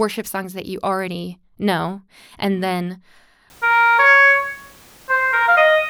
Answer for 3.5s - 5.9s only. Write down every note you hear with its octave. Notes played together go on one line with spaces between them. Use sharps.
A#4
C#5
C5
A#4
F5
D#5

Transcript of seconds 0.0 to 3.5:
worship songs that you already know, and then